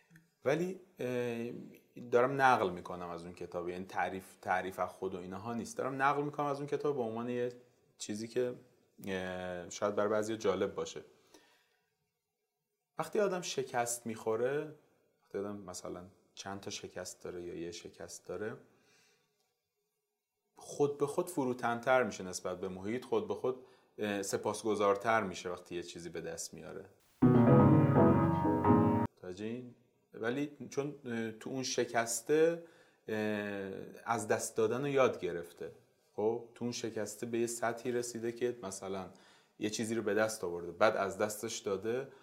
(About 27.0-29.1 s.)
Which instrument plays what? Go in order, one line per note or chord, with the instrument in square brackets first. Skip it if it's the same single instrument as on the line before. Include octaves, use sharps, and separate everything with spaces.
[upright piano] B2 [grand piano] D#3
[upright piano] A#2
[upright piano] C#3 [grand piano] G#3 B3 E4 B4
[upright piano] G#2
[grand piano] D#3
[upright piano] F#2 [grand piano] G#3 B3 E4 B4
[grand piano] E3
B3 D#4 G#4
[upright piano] G#2
[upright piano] A#2 [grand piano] E3